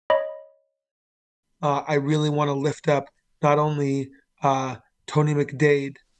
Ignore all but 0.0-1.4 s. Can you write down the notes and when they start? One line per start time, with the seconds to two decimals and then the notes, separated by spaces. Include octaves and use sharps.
0.10 C#5 D#5 B5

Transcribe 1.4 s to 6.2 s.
uh, I really want to lift up not only uh, Tony McDade,